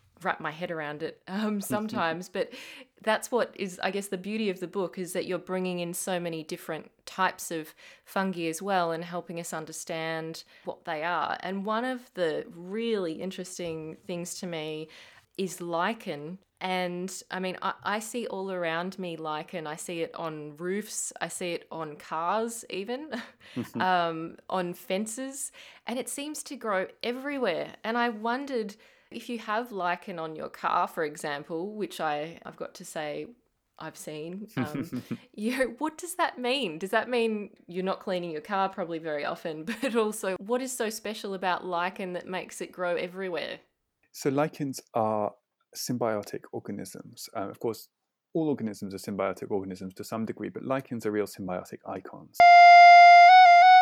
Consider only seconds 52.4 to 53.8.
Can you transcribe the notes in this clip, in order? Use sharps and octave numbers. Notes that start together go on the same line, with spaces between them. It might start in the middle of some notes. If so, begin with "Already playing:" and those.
Already playing: F5
F#5
F5
F#5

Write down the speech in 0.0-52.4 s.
wrap my head around it um, sometimes. but that's what is, I guess, the beauty of the book is that you're bringing in so many different types of fungi as well and helping us understand what they are. And one of the really interesting things to me is lichen. And I mean, I, I, see all around me lichen. I see it on roofs, I see it on cars, even um, on fences, and it seems to grow everywhere. And I wondered if you have lichen on your car, for example, which I, I've got to say, I've seen. Um, you, what does that mean? Does that mean you're not cleaning your car probably very often? But also, what is so special about lichen that makes it grow everywhere? So lichens are symbiotic organisms. Uh, of course, all organisms are symbiotic organisms to some degree, but lichens are real symbiotic icons.